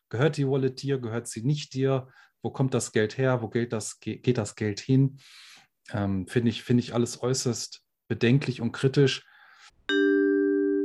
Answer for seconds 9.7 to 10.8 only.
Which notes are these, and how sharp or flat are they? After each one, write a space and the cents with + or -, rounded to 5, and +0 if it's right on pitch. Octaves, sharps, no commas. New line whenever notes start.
D4 +0 G4 +10